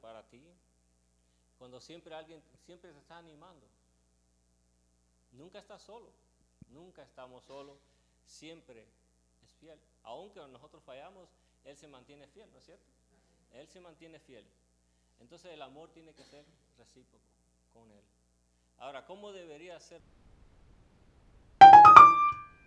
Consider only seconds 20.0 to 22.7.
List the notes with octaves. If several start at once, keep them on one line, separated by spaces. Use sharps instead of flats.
G5
G#5
D#6
D6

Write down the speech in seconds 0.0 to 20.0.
para ti. Cuando siempre alguien siempre te está animando. Nunca estás solo, nunca estamos solos, siempre es fiel. Aunque nosotros fallamos, Él se mantiene fiel, ¿no es cierto? Él se mantiene fiel. Entonces el amor tiene que ser recíproco con Él. Ahora, ¿cómo debería ser